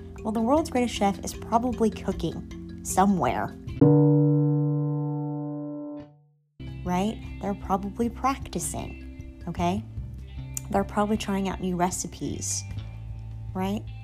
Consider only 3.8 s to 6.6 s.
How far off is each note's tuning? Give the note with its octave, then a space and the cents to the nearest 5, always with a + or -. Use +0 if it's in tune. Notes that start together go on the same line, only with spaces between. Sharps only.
D3 +0 A#4 +45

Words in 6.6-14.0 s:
right? They're probably practicing, okay? They're probably trying out new recipes, right?